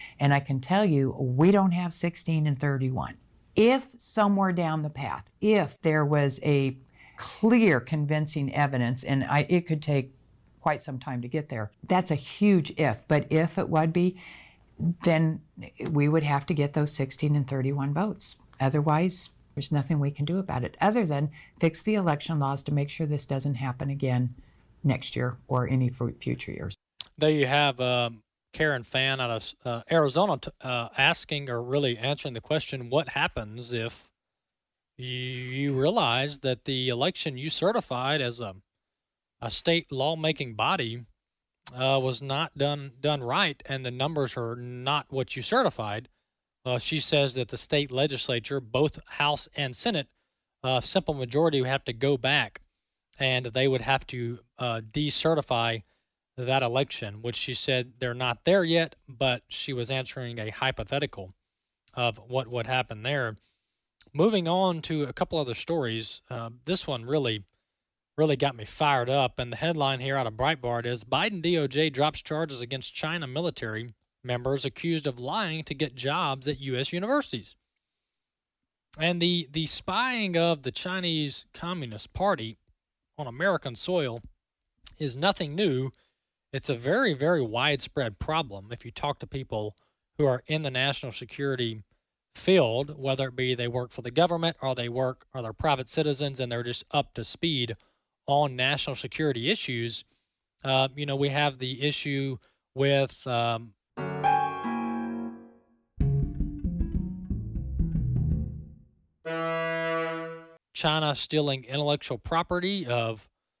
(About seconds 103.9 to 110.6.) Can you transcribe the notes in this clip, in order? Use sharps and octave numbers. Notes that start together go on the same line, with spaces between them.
F#2 D3 C#4
C5 G5 G#5 C#6
A#3 E4
C#3
D4
D4
F3
E4
F#3
A1
C2
E3
B1
D#2
D2
E3